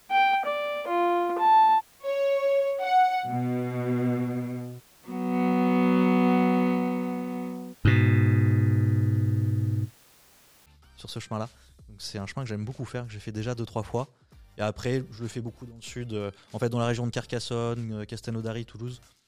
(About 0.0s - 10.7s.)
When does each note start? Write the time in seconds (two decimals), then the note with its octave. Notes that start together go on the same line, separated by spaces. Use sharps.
0.11 G5
0.45 D5
0.88 F4
1.38 A5
2.06 C#5
2.82 F#5
3.30 B2
5.08 F#3 B3
7.85 G#2 B2